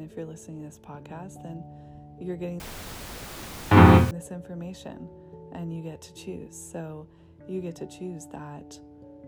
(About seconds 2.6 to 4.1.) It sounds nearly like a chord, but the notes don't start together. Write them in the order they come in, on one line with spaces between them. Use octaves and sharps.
G#2 B2 F2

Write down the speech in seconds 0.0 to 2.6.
if you're listening to this podcast, then you're getting